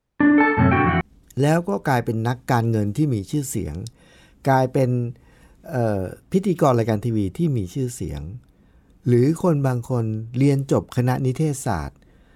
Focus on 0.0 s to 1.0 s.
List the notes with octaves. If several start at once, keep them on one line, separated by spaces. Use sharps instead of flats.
D4
A4 A5
F#2 A2 C3 C#4
D3 F#4 G5
F2 E3 F#4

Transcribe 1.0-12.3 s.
แล้วก็กลายเป็นนักการเงินที่มีชื่อเสียงกลายเป็นพิธีกรรายการทีวีที่มีชื่อเสียงหรือคนบางคนเรียนจบคณะนิเทศศาสตร์